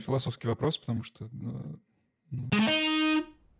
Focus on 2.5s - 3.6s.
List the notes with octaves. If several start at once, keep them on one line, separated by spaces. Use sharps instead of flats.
G#3
A3
D#4